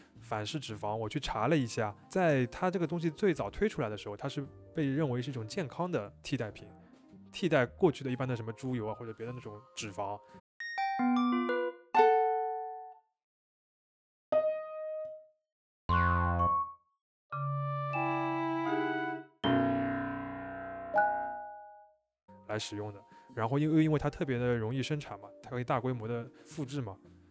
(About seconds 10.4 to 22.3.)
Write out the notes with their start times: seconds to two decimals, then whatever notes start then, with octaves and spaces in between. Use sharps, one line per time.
10.60 A#6
10.78 G5
10.99 B3
11.16 D6
11.32 F4
11.49 B4
11.94 A4 F#5 A5
14.32 D#5
15.89 F2 C6 C#6 F#6
16.39 C#6
17.32 C#3 D5 D6
17.93 E4 G5 G#5 E7
18.65 D#4 G4 G#4 F#5
19.44 B1 F#2 B2 G7
20.94 D#5 G#5 F#6